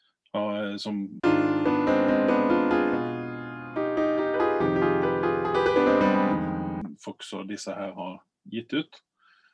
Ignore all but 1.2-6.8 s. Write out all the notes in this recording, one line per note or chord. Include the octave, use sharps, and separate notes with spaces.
G#2 D#3 D4 F4
B3 D4
G#3 C4
G#3 C4
B3 D4
D4 F4
F4 G#4
B2
D#4 G4
D#4 G4
D#4 G4
B4
F4 G#4
F2 C3 D#3 D#4 G4
G4
F4 G#4
G4 B4
F4 G#4
G#4
G4 B4
G4 B4
B3 D4
G#3 C4
G3 B3
G#3
F2 D#3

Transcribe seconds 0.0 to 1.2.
som